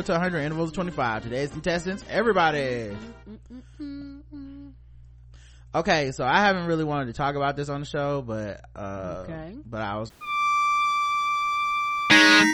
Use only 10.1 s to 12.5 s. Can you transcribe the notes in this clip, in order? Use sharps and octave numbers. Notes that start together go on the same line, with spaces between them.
D6
G#3 D#4 C#5 A#6 B6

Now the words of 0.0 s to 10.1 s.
to 100 intervals of 25. Today's contestants, everybody. Okay, so I haven't really wanted to talk about this on the show, but uh, Okay. but I was